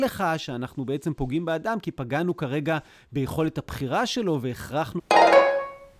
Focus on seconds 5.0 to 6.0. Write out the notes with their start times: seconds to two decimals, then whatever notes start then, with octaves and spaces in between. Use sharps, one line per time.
5.11 G#4
5.16 A#5
5.22 F5
5.27 G#4
5.33 C#5